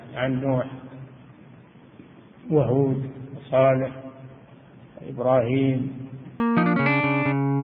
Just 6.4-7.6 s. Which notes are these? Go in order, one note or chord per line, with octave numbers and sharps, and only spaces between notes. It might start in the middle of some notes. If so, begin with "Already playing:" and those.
Already playing: A#3
F3 D#4
D4
C#3 C#4
D4
C#3
C#3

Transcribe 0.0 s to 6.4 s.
عن نوح وهود وصالح وإبراهيم